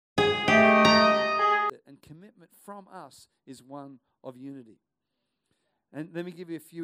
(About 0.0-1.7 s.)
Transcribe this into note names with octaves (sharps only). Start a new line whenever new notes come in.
G#4
A3 G4 D#5
A#5
G#4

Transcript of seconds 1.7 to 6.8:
it and commitment from us is one of unity. And let me give you a few